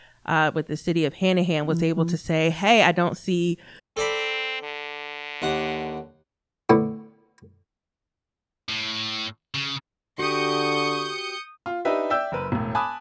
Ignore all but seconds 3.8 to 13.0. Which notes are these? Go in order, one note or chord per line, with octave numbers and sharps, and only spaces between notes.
C4 A4 D5 B5
D3
D#2 F#5
A2 D3 B3
A2
C#3
D3 F#4 G4 C#6 D#6 G6 C#7
F4
D4 D#4 G4 B4 E5
D5 E5 G5 E6 G6
F#1 A#4 B4
E1 A2
G#5 A5 B5 D6 D#6 F#6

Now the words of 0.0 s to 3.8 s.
uh, with the city of Hanahan was able Mm-hmm. to say, "Hey, I don't see